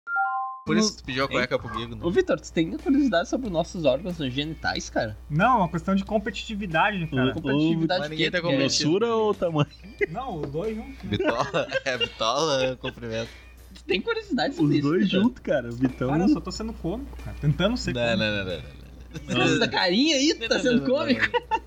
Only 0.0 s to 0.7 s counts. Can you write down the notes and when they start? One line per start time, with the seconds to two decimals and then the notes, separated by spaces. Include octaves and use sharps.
0.07 F6
0.16 G5
0.25 C6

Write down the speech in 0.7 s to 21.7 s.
por isso que tu pediu a cueca pro Guigo, Ô, não? Vitor, tu tem curiosidade sobre os nossos órgãos genitais, cara? Não, é uma questão de competitividade, né, cara? Competitividade ninguém que tá é- competindo. Grossura ou tamanho? Não, os dois né? Bitola, é bitola, cumprimento. Tu tem curiosidade sobre Os isso? dois juntos, cara. O Vitão. Cara, eu só tô sendo cômico, cara. Tentando ser Não, cômico. não, não, não. não. Essa carinha aí, tu tá sendo cômico.